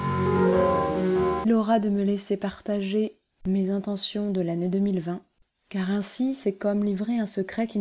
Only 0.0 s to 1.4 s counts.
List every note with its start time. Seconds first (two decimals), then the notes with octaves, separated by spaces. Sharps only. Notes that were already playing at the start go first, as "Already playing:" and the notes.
Already playing: F#1
0.10 F#3
0.26 G#4
0.32 F#2 A#4
0.44 C5
0.52 D#2 C#5
0.73 D#3
0.94 F#3
1.15 D#2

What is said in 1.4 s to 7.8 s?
Laura de me laisser partager mes intentions de l'année 2020, car ainsi c'est comme livrer un secret qui